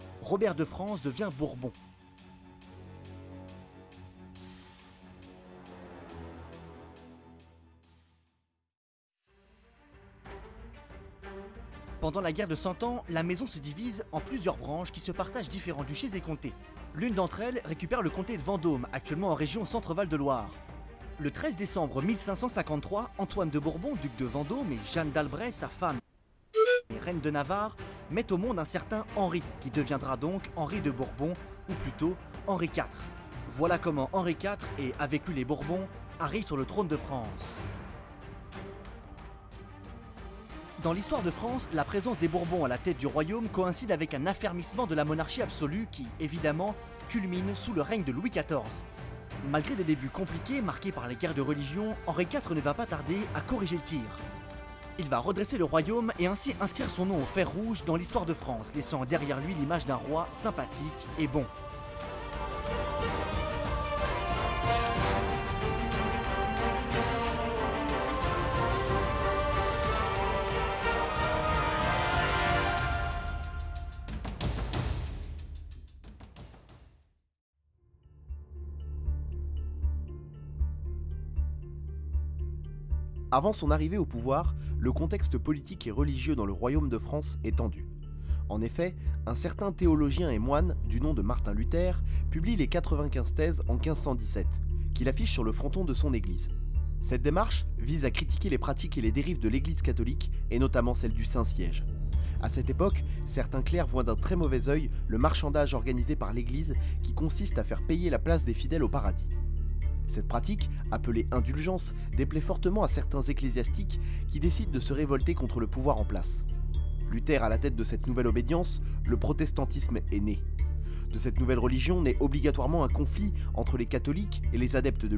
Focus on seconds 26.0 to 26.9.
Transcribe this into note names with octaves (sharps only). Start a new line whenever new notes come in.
A4
B4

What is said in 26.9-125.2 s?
et reine de Navarre, mettent au monde un certain Henri, qui deviendra donc Henri de Bourbon, ou plutôt Henri IV. Voilà comment Henri IV et avec lui les Bourbons arrivent sur le trône de France. Dans l'histoire de France, la présence des Bourbons à la tête du royaume coïncide avec un affermissement de la monarchie absolue qui, évidemment, culmine sous le règne de Louis XIV. Malgré des débuts compliqués marqués par les guerres de religion, Henri IV ne va pas tarder à corriger le tir. Il va redresser le royaume et ainsi inscrire son nom au fer rouge dans l'histoire de France, laissant derrière lui l'image d'un roi sympathique et bon. Avant son arrivée au pouvoir, le contexte politique et religieux dans le royaume de France est tendu. En effet, un certain théologien et moine du nom de Martin Luther publie les 95 thèses en 1517, qu'il affiche sur le fronton de son église. Cette démarche vise à critiquer les pratiques et les dérives de l'église catholique, et notamment celle du Saint-Siège. À cette époque, certains clercs voient d'un très mauvais œil le marchandage organisé par l'église qui consiste à faire payer la place des fidèles au paradis. Cette pratique, appelée indulgence, déplaît fortement à certains ecclésiastiques qui décident de se révolter contre le pouvoir en place. Luther à la tête de cette nouvelle obédience, le protestantisme est né. De cette nouvelle religion naît obligatoirement un conflit entre les catholiques et les adeptes de